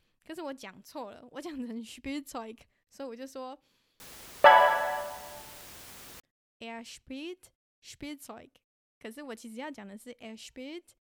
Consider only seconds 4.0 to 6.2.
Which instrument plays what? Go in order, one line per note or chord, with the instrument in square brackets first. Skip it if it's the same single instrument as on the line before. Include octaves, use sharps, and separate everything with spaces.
[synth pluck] D5 E5 F#5 A5 B5 G#6